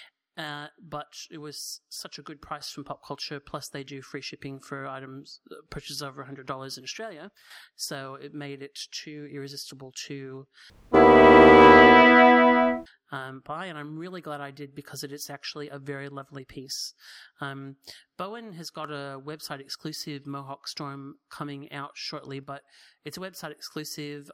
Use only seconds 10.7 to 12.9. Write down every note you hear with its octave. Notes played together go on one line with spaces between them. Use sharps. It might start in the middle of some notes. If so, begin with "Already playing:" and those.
D#2 B3 E4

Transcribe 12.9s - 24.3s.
um, buy. And I'm really glad I did because it is actually a very lovely piece. Um, Bowen has got a website exclusive Mohawk Storm coming out shortly, but it's a website exclusive.